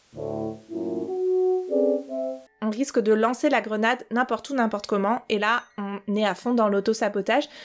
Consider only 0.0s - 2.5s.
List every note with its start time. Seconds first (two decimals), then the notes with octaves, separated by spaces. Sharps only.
0.15 D2 A2
0.70 F#2 A2 F#3 A#3 E4 F4
1.07 F#4
1.69 C4 C#4 G#4 A4 B4 D5
2.09 C4 C5 E5